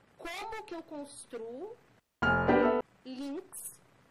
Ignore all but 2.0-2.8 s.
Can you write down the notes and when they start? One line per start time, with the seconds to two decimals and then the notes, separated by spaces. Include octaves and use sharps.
2.22 F1 G#5 F6
2.47 A#3 B3 D4 G4 A#4 B4
2.60 B3 A4 E5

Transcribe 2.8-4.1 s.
links